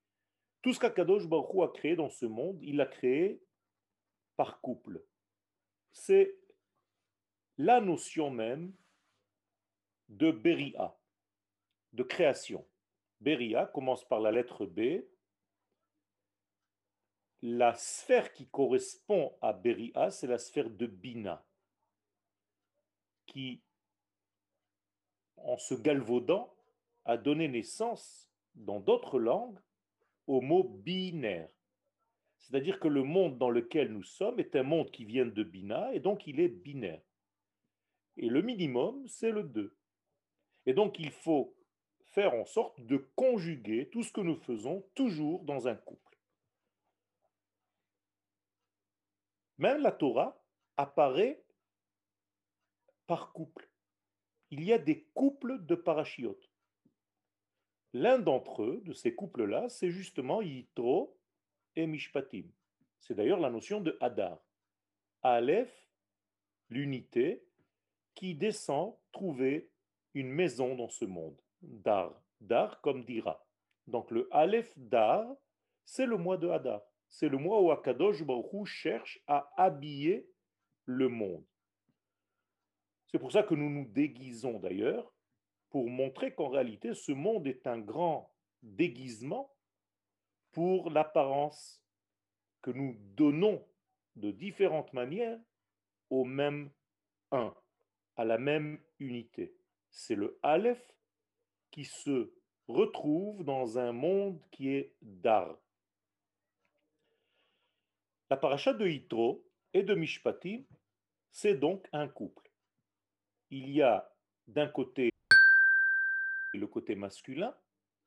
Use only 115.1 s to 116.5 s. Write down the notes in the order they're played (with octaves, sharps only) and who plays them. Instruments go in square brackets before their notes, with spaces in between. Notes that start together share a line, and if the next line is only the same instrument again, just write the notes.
[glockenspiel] G6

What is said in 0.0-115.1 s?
Tout ce qu'Akadosh Baruch a créé dans ce monde, il l'a créé par couple. C'est la notion même de Beria, de création. Beria commence par la lettre B. La sphère qui correspond à Beria, c'est la sphère de Bina, qui, en se galvaudant, a donné naissance, dans d'autres langues, au mot binaire. C'est-à-dire que le monde dans lequel nous sommes est un monde qui vient de Bina, et donc il est binaire. Et le minimum, c'est le 2. Et donc il faut faire en sorte de conjuguer tout ce que nous faisons toujours dans un couple. Même la Torah apparaît par couple. Il y a des couples de parachiotes. L'un d'entre eux, de ces couples-là, c'est justement Yitro et Mishpatim. C'est d'ailleurs la notion de Hadar. Aleph, l'unité, qui descend trouver une maison dans ce monde. Dar. Dar comme dira. Donc le Aleph Dar, c'est le mois de Hadar. C'est le mois où Akadosh Baruch cherche à habiller le monde. C'est pour ça que nous nous déguisons d'ailleurs, pour montrer qu'en réalité ce monde est un grand déguisement pour l'apparence que nous donnons de différentes manières au même un, à la même unité. C'est le Aleph qui se retrouve dans un monde qui est Dar. La paracha de Yitro et de Mishpatim, c'est donc un couple. Il y a d'un côté